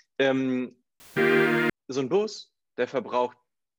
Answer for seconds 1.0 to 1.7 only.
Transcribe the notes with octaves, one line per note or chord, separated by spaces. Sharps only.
D#3 A#3 F4 G4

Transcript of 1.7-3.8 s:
so ein Bus, der verbraucht